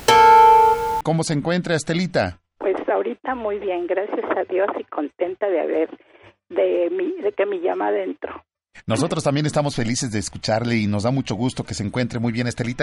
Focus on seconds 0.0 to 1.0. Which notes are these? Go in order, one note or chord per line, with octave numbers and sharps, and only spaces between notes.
A#3 A4